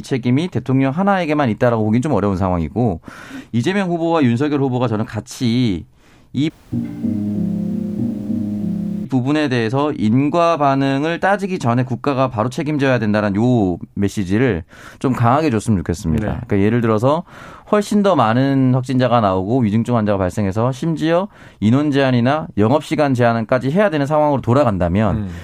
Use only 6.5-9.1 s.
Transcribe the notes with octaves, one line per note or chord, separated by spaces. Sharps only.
A#1
G#2
F3
A#3
A#1
G#2
F3